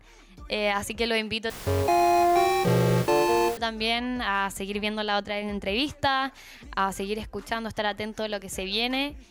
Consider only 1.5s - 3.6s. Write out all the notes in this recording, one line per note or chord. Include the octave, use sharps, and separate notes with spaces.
F#2 C#3
F4 G#5
F#4 G5
C#2 B2 F3
D3 F4 A5
A#3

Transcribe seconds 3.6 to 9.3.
también a seguir viendo la otra entrevista, a seguir escuchando, estar atento a lo que se viene